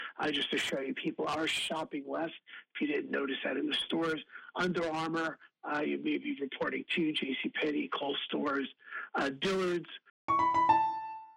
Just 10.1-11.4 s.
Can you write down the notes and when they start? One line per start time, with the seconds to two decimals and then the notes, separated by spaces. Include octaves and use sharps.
10.28 C#6
10.39 B5
10.54 B5
10.69 A5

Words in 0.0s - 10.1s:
Uh, just to show you, people are shopping less. If you didn't notice that in the stores, Under Armour, uh, you may be reporting to J.C. Penney, Kohl's stores, uh, Dillard's.